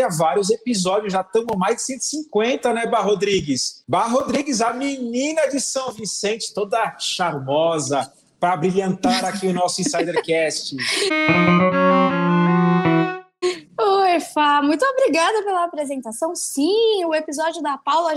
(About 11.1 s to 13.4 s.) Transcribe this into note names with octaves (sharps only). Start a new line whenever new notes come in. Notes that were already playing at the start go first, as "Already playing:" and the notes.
Already playing: D#4
E3
F3
F3
F#3
F#3 C#4
C4
F3 C#4
D4
F#4
E3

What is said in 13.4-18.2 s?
Oi, Fá, muito obrigada pela apresentação. Sim, o episódio da Paula